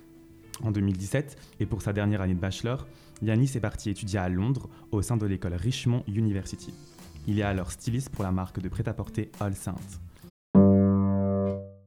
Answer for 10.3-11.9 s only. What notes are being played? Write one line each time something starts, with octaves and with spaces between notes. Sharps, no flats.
G2